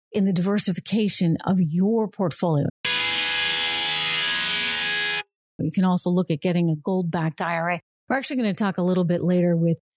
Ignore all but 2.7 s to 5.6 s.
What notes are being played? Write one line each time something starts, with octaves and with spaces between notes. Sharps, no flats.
G#4 B4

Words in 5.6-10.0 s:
You can also look at getting a gold backed IRA. We're actually going to talk a little bit later with